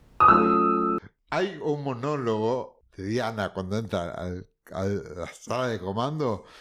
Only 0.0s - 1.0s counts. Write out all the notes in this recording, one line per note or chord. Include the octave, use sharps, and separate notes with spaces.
D#6
F#3 A3 C#4 F4 A4 E6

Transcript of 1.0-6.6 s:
hay un monólogo de Diana cuando entra al- a la sala de comando